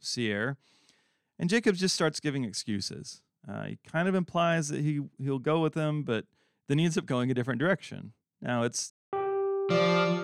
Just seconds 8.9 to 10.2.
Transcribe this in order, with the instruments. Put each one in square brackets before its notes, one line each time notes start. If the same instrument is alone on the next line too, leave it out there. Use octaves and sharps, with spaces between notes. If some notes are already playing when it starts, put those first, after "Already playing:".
[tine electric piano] G4
[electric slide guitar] F3 [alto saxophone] D5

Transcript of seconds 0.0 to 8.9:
Seir. And Jacob just starts giving excuses. Uh, he kind of implies that he he'll go with them, but then he ends up going a different direction. Now it's